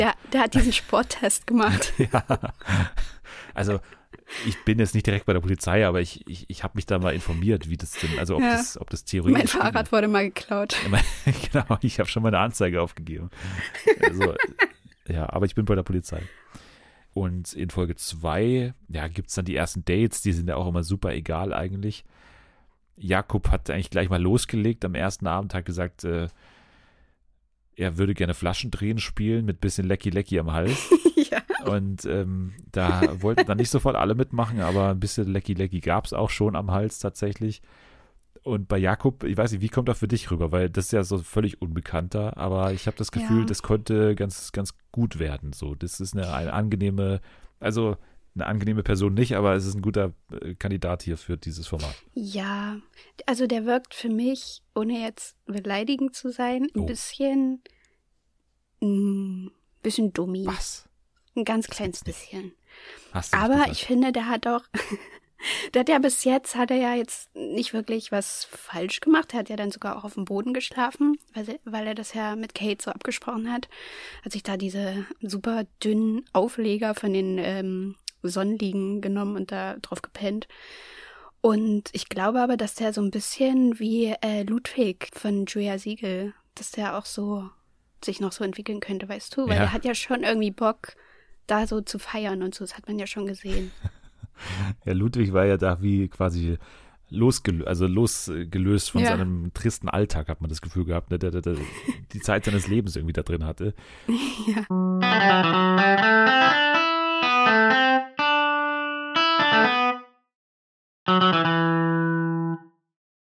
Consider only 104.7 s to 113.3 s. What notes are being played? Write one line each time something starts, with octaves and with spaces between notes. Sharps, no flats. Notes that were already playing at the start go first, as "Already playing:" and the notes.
Already playing: F#3
B3
A3
G3
F#3
E3
F#3
G3
G3
A3
C4
E4
D4
E4
B3
A3
C4
D4
E4
D4
A3
B3
F#3
F#3
E3
E3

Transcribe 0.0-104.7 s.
Der, der hat diesen Sporttest gemacht. ja. Also ich bin jetzt nicht direkt bei der Polizei, aber ich, ich, ich habe mich da mal informiert, wie das denn, also ob ja. das, ob das theoretisch. Mein Fahrrad wurde mal geklaut. genau, ich habe schon mal eine Anzeige aufgegeben. Also, ja, aber ich bin bei der Polizei. Und in Folge zwei, ja, gibt's dann die ersten Dates, die sind ja auch immer super egal eigentlich. Jakob hat eigentlich gleich mal losgelegt am ersten Abend, hat gesagt, äh, er würde gerne Flaschendrehen spielen mit bisschen Lecky Lecky am Hals. ja. Und ähm, da wollten dann nicht sofort alle mitmachen, aber ein bisschen Lecky Lecky gab's auch schon am Hals tatsächlich. Und bei Jakob, ich weiß nicht, wie kommt er für dich rüber? Weil das ist ja so völlig unbekannter, aber ich habe das Gefühl, ja. das könnte ganz, ganz gut werden. So, das ist eine, eine angenehme, also eine angenehme Person nicht, aber es ist ein guter äh, Kandidat hier für dieses Format. Ja, also der wirkt für mich, ohne jetzt beleidigend zu sein, ein oh. bisschen, ein mm, bisschen dummi. Was? Ein ganz kleines bisschen. Hast du aber ich finde, der hat doch, der hat ja bis jetzt, hat er ja jetzt nicht wirklich was falsch gemacht. Er hat ja dann sogar auch auf dem Boden geschlafen, weil, weil er das ja mit Kate so abgesprochen hat. Hat sich da diese super dünnen Aufleger von den ähm, Sonnenliegen genommen und da drauf gepennt. Und ich glaube aber, dass der so ein bisschen wie äh, Ludwig von Julia Siegel, dass der auch so sich noch so entwickeln könnte, weißt du? Weil ja. er hat ja schon irgendwie Bock, da so zu feiern und so. Das hat man ja schon gesehen. ja, Ludwig war ja da wie quasi losgelöst, also losgelöst von ja. seinem tristen Alltag, hat man das Gefühl gehabt, ne, der, der, der die Zeit seines Lebens irgendwie da drin hatte. Ja.